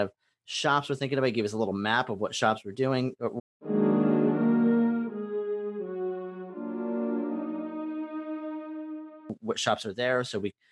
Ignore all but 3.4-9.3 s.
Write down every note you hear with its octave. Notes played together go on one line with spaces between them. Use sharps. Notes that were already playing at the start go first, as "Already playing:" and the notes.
D#3 F#3 G#3 A#3 D4 G#4
A#3 A#4
G#3 G#4
F#3 F#4
F#3 A#3 D4 F4
D#4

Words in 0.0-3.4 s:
of shops we're thinking about give us a little map of what shops we're doing or